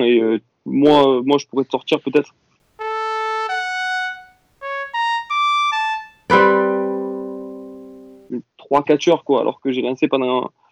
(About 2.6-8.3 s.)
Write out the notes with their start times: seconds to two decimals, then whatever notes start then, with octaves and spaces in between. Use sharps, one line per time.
2.80 A4
3.49 F#5
4.62 C#5
4.94 A#5
5.31 D6
5.72 A5
6.30 G3 C4 B4 D5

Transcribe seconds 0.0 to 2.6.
Et moi, moi, je pourrais te sortir peut-être